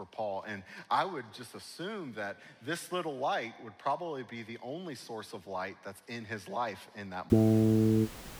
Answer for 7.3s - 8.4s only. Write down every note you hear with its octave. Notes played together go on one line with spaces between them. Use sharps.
A2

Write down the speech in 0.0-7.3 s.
Paul. And I would just assume that this little light would probably be the only source of light that's in his life in that